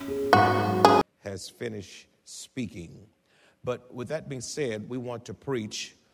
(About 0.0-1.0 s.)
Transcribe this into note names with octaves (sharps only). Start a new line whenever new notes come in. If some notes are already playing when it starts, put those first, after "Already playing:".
Already playing: C#4
G#4
G#2 F#4
F#3
C#4 G#4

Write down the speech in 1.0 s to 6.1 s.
has finished speaking. But with that being said, we want to preach